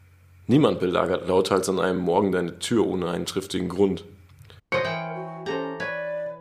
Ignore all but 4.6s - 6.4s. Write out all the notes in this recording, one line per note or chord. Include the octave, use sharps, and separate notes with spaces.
C5 C#5 D#5 C#7
E3 A#4 G5
F#4
C#4 G4 A4 C5 A#5
B4 C#5 D5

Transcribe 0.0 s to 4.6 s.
Niemand belagert lauter als an einem Morgen deine Tür ohne einen triftigen Grund.